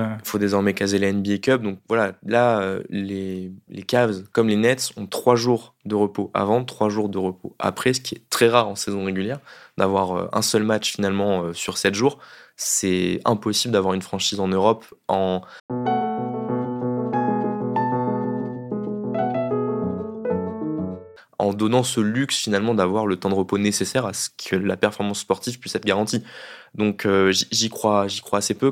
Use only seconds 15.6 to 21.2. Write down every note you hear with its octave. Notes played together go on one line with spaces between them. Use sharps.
B2
A3 F#5
A3
B2
A3
B2
B2
B2
A3
B2 G#5
G#3
G#3
B2
B2 A5
B2
G#3
B2
B2
B2
G#3
G#3
B2
E5
B2 F#5
B2 E5
B2 G#4
A3
F#2
A3
A3
B4
F#2 A4
A3
D#3
F#2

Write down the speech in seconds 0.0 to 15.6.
Il faut désormais caser la NBA Cup. Donc voilà, là, euh, les, les Cavs, comme les Nets, ont trois jours de repos avant, trois jours de repos après, ce qui est très rare en saison régulière, d'avoir euh, un seul match finalement euh, sur sept jours. C'est impossible d'avoir une franchise en Europe en,